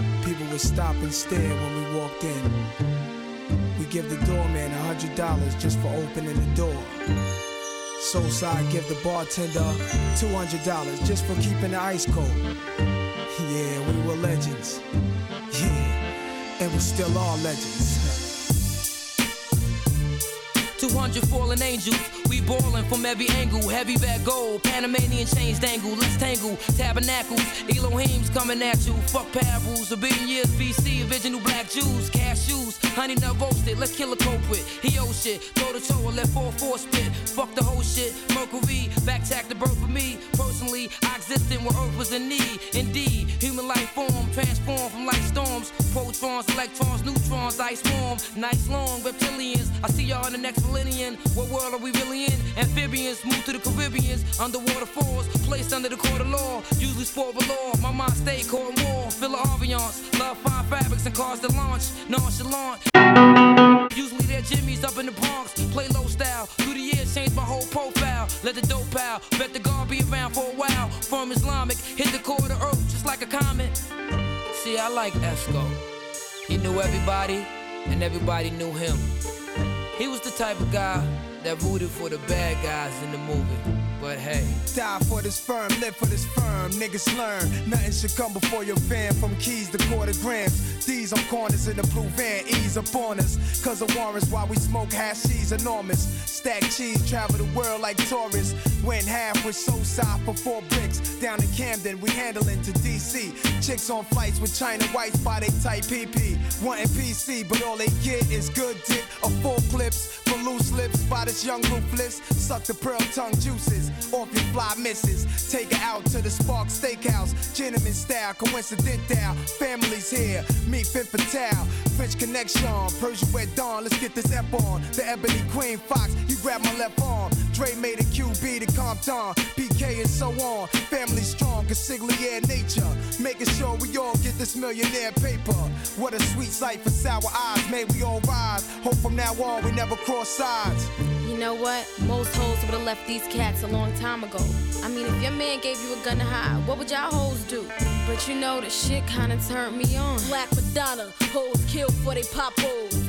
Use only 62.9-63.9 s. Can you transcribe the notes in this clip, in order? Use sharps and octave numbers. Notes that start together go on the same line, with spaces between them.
B2 G3 F#4
B3
B3
B3